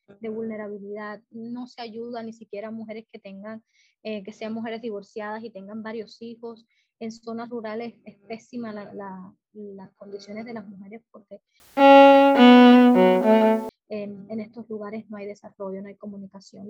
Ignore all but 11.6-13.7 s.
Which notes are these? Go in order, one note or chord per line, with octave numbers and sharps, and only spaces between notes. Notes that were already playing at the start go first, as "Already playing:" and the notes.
C#4
B3
F#3
A3